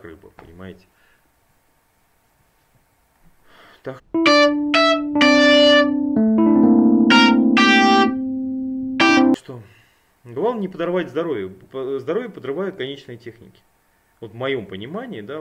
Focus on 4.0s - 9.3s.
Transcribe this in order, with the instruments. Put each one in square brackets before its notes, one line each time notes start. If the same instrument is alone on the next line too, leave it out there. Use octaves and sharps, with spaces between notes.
[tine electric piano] E4
[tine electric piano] D4 [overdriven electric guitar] D5
[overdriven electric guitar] E5
[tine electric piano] D4
[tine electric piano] C4 [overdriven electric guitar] D5
[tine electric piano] A3
E4
D4
C4
A#3
[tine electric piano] C4 [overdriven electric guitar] A#4
[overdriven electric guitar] G4
[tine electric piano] E4 [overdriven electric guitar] G4
[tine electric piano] D4
C4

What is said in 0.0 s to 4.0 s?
рыба, понимаете. Так